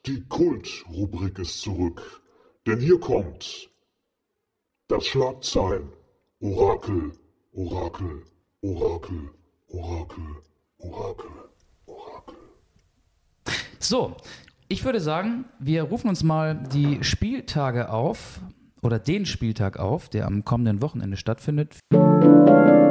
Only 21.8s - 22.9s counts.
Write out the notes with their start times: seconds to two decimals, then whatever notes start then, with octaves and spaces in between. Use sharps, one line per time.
21.91 D3 F3 A3 A4 C#5
22.21 B3 D4 E4 F4 B4
22.46 G#3 C#4 G#4 A4 C#5 F5
22.66 C4 D5